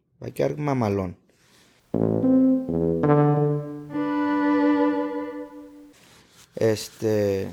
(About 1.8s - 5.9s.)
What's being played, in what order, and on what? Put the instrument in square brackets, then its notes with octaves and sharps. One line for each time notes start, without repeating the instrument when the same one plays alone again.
[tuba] A1
C4
E2
D3
D3
[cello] D4 B4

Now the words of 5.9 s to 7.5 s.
Este.